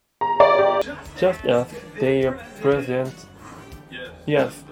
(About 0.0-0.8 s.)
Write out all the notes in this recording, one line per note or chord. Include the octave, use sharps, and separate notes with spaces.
A#5
D5
G4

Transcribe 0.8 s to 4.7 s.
just as their president, Yes.